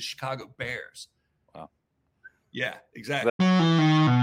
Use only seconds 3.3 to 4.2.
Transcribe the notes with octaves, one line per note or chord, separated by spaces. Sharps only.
F#3
E3
D#3
B2